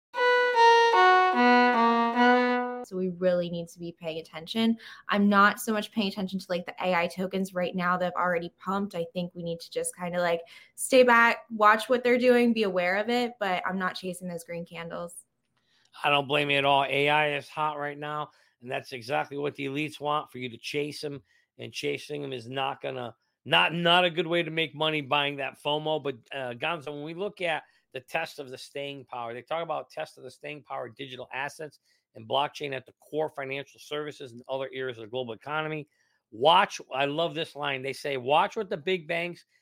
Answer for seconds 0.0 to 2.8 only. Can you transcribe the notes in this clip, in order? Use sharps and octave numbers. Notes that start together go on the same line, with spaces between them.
B4
A#4
F#4
B3
A#3
B3